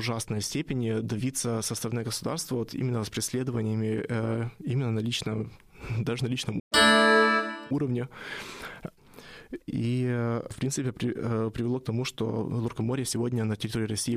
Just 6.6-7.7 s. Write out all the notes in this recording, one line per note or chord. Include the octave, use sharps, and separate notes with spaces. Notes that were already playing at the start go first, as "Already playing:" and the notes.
A3 D4 E4 D5